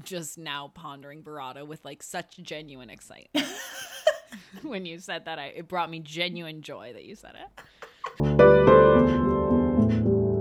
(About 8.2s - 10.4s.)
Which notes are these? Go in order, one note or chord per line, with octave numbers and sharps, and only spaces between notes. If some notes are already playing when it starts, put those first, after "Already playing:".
Already playing: D2
G3 B4 D5
D2 A4 C5
E2
G3
E2
A2
G3